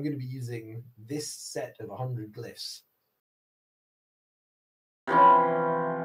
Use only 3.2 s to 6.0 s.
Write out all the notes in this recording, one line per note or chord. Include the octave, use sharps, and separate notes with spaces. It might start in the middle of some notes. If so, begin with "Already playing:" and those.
C3 E3 F3 C#4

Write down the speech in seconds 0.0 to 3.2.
going to be using this set of 100 glyphs.